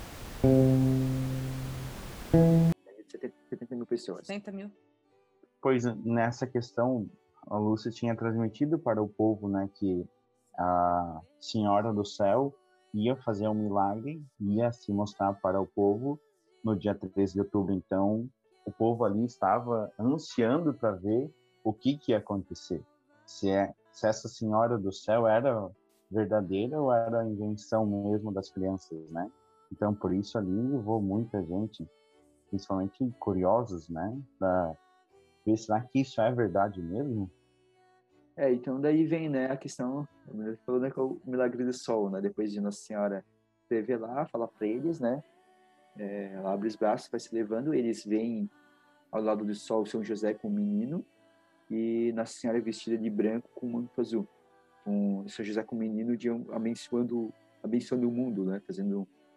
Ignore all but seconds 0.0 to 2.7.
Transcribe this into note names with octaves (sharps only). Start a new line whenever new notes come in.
C3
E3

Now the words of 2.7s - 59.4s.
70, 70 mil pessoas. 70 mil. Pois nessa questão, a Lúcia tinha transmitido para o povo, né, que a Senhora do Céu ia fazer um milagre, ia se mostrar para o povo no dia 13 de outubro. Então, o povo ali estava anunciando para ver o que, que ia acontecer. Se, é, se essa Senhora do Céu era verdadeira ou era invenção mesmo das crianças, né? Então, por isso ali levou muita gente, principalmente curiosos, né? Para ver será que isso é verdade mesmo? É, então daí vem, né, a questão, falou né, o milagre do sol, né, depois de Nossa Senhora revelar, falar para eles, né, é, ela abre os braços, vai se levando, eles veem ao lado do sol São José com o menino e Nossa Senhora vestida de branco com manto azul, com São José com o menino de, abençoando, abençoando o mundo, né, fazendo